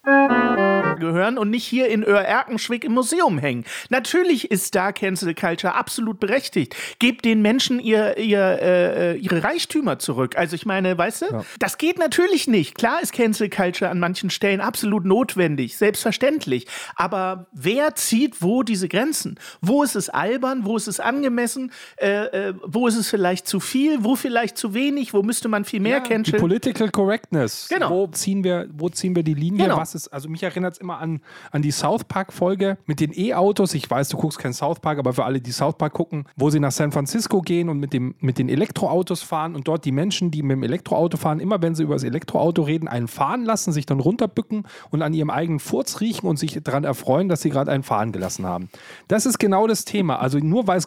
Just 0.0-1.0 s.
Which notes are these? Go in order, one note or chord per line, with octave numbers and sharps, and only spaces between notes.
C#4 G#5
D2 A#3 B3
G3 F4
C#2 D#3 F#3 G4 A#4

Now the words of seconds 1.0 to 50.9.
gehören und nicht hier in Öhr-Erkenschwick im Museum hängen. Natürlich ist da Cancel Culture absolut berechtigt. Gebt den Menschen ihr, ihr, äh, ihre Reichtümer zurück. Also ich meine, weißt du, das geht natürlich nicht. Klar ist Cancel Culture an manchen Stellen absolut notwendig, selbstverständlich. Aber wer zieht wo diese Grenzen? Wo ist es albern? Wo ist es angemessen? Äh, äh, wo ist es vielleicht zu viel? Wo vielleicht zu wenig? Wo müsste man viel mehr Die canceln? Political Correctness. Genau. Wo ziehen wir, wo ziehen wir die Linie? Genau. Was ist, also mich erinnert es immer an, an die South Park-Folge mit den E-Autos. Ich weiß, du guckst kein South Park, aber für alle, die South Park gucken, wo sie nach San Francisco gehen und mit, dem, mit den Elektroautos fahren und dort die Menschen, die mit dem Elektroauto fahren, immer wenn sie über das Elektroauto reden, einen fahren lassen, sich dann runterbücken und an ihrem eigenen Furz riechen und sich daran erfreuen, dass sie gerade einen fahren gelassen haben. Das ist genau das Thema. Also nur weil es